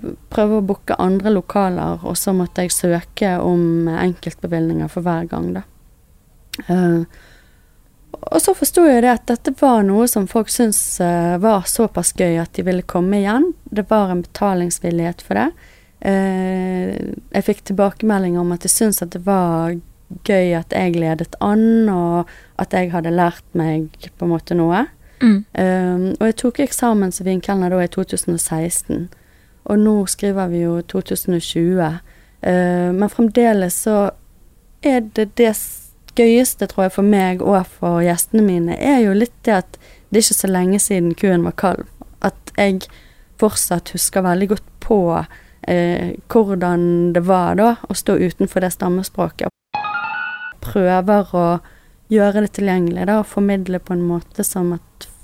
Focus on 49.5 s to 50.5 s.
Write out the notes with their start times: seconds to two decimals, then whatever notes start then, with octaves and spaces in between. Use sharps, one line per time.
49.75 G#5
49.84 D#6
49.94 F6
50.04 A5
50.14 F#6